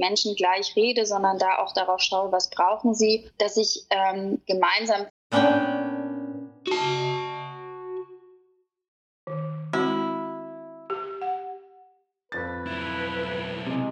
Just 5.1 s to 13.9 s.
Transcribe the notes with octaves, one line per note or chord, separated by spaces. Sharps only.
A#2 B3 C#4 D4 D5 G5
F#4 A5
D#3
G#3 C4 E4 F#4
G4
F#5
F2 B4 A6
B1 E4
C3 G#3